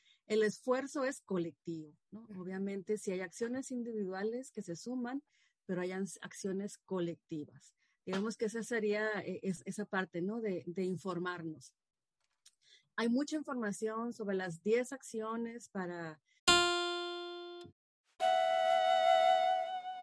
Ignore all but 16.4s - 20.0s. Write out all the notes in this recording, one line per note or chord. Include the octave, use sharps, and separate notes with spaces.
F4
E5 F#5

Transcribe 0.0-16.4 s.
El esfuerzo es colectivo, ¿no? Obviamente, si hay acciones individuales que se suman, pero hay acciones colectivas. Digamos que esa sería eh, esa parte, ¿no? De, de informarnos. Hay mucha información sobre las 10 acciones para